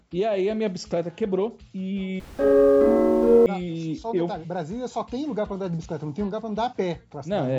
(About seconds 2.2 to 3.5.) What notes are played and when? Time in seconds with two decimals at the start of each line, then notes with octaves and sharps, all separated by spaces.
2.39 C#4 G#4 C#5
2.81 A#3 D#4 F#4
3.23 A#3 F#4 A#4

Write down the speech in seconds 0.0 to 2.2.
E aí a minha bicicleta quebrou e.